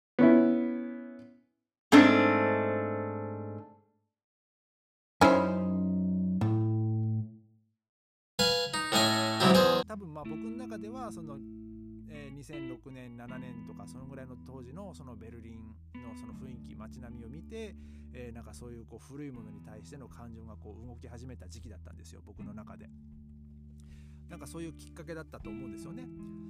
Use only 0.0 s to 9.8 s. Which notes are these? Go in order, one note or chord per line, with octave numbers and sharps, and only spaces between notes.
B3 C#4 E4
G#2 A3 C4 D4
F#2 C#4 D#4 E4 C5
A2
B4 F5 G#5
D#4
A2 A3 C#4 D#5 G#5
G#2 C3 F#3 E4 G4
E2 G#4 C5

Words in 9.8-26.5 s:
多分まあ僕の中ではその え、2006年7年とかそのぐらいの当時のそのベルリンのその雰囲気街並みを見て、え、なんかそういうこう古いものに対しての感情がこう動き始めた時期だったんですよ僕の中で。なんかそういうきっかけだったと思うんですよね。